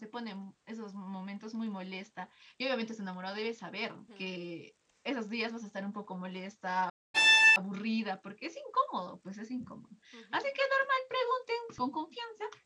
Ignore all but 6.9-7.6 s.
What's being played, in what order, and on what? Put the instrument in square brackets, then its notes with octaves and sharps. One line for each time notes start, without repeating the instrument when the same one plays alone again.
[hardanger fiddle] A5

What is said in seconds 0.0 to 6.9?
Se pone esos momentos muy molesta. Y obviamente su enamorado debe saber que esos días vas a estar un poco molesta,